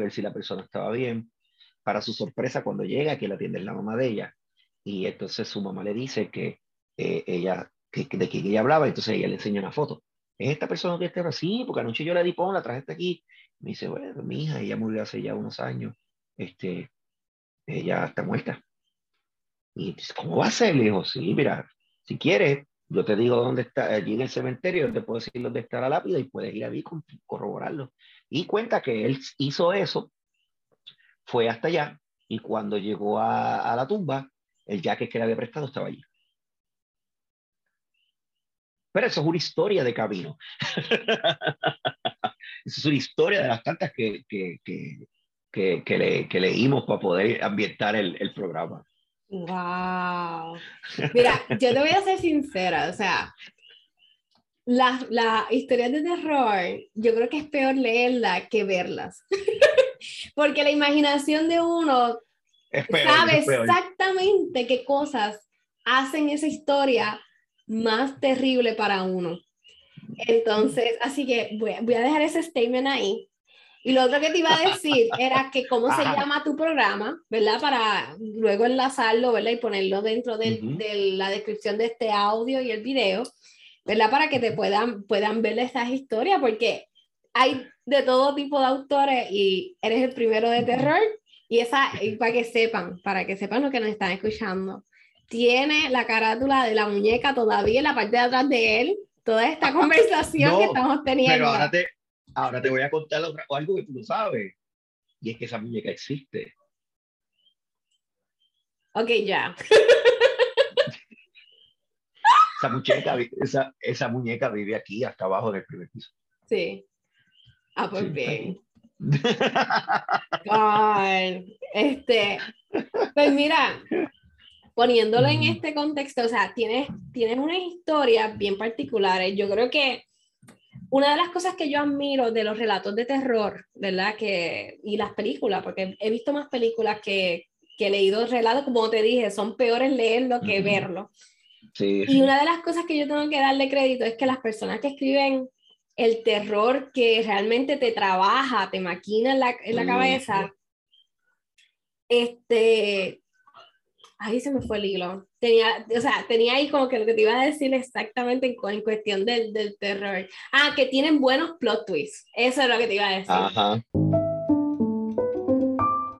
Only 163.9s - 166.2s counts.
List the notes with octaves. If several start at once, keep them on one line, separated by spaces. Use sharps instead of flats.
G#1
E5
D4
A3
B4
F#4
C4
C4
D6